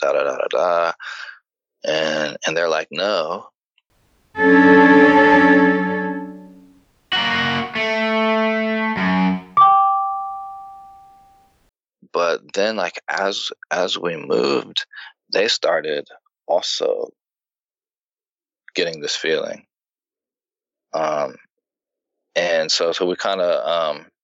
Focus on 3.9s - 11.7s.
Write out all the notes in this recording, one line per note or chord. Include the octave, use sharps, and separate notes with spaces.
F#3 C#4 D4 A4
A#3 F#4
A3
F#2
G5 D6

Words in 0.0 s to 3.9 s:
Da da da da da and and they're like no